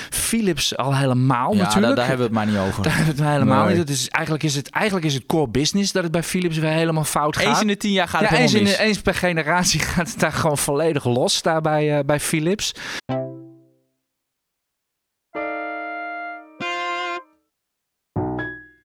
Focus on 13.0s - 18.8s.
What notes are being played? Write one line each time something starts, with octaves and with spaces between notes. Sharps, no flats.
C3 C4 E4
D#4 A4 D5 F5
F4 C5 C6
B1
G#6